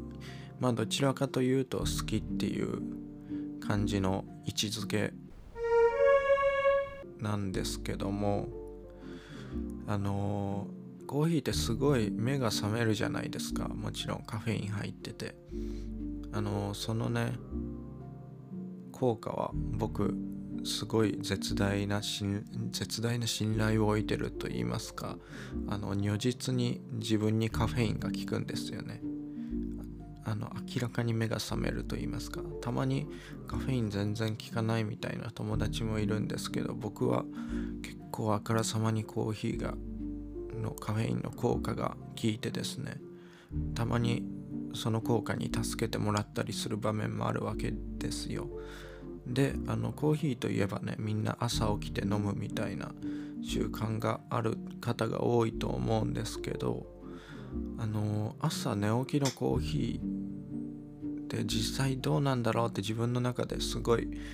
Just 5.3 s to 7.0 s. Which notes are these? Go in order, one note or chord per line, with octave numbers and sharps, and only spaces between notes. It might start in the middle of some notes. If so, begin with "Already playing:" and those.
A#4
C#5